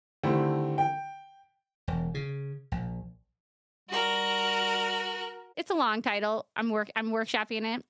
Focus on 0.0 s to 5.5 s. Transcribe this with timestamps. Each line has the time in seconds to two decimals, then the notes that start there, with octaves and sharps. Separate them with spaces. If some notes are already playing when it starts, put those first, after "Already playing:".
0.23 D3 D#3 G3 A3 C4 E4
0.78 G5
1.88 E1
2.14 C#3
2.72 A#1
3.90 G3 F#4 A#4